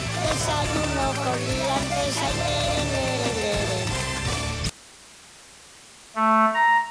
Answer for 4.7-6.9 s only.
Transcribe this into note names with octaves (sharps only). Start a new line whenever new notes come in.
A3
A#5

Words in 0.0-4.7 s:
Desayuno con liantes, ay, lere, lere, lere.